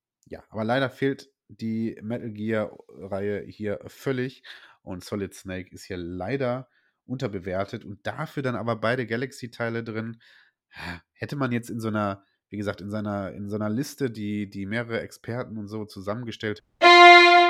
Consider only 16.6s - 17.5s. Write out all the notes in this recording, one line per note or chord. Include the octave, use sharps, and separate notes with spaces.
F4